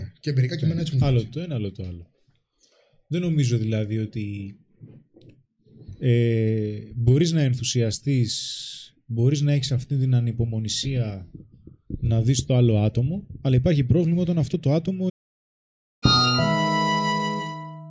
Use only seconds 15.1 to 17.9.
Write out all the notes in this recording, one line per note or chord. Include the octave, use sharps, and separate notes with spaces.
B2 D#6 F6
D#3 E3 G#3 E5 B5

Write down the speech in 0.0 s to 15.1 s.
Ναι. Και εμπειρικά και εμένα έτσι μου Άλλο φαίνεται. το ένα, άλλο το άλλο. Δεν νομίζω δηλαδή ότι ε, μπορείς να ενθουσιαστείς, μπορείς να έχεις αυτή την ανυπομονησία να δεις το άλλο άτομο, αλλά υπάρχει πρόβλημα όταν αυτό το άτομο